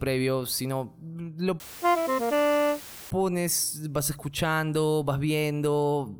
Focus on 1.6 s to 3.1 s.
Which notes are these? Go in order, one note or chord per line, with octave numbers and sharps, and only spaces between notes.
F4
E4
C4
A#3
D4